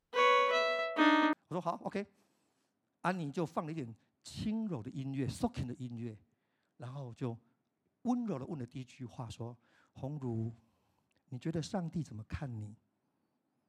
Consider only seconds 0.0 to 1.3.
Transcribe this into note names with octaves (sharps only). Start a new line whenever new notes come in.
B4 C#5
E5
D4 D#4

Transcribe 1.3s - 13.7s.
我说好，OK。安妮就放了一点。轻柔的音乐，soaking 的音乐，然后就温柔的问了第一句话说：“红如，你觉得上帝怎么看你？”